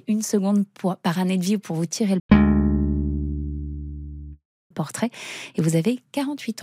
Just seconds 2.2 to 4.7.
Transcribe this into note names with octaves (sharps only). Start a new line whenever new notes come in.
D2 G#3